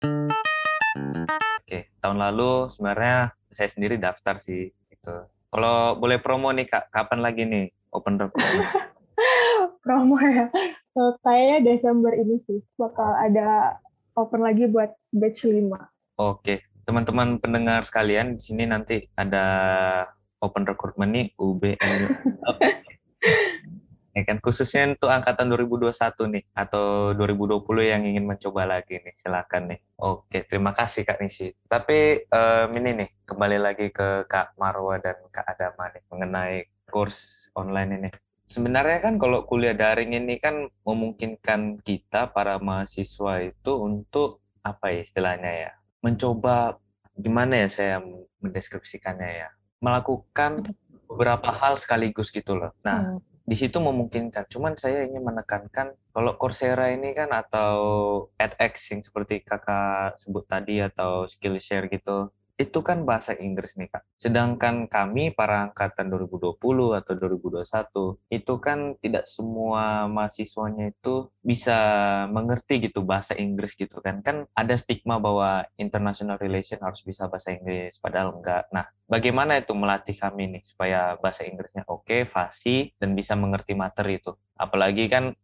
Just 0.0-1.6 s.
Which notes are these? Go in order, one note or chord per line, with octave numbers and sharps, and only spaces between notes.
D3
A4
D#5
D#5
A5
C#2
E2
D#4
A4